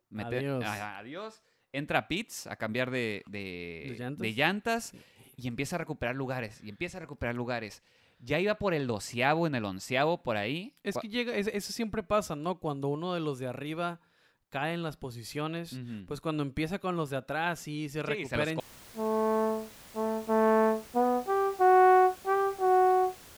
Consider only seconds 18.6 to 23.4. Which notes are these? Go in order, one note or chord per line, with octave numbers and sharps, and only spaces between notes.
A3
A3
A3
B3
G4
F#4
G4
F#4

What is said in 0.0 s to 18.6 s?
adiós. adiós. Entra Pitts a cambiar de, de, llantas y empieza a recuperar lugares, y empieza a recuperar lugares. Ya iba por el doceavo, en el onceavo, por ahí. Es que llega, eso siempre pasa, ¿no? Cuando uno de los de arriba cae en las posiciones, pues cuando empieza con los de atrás sí se recupera en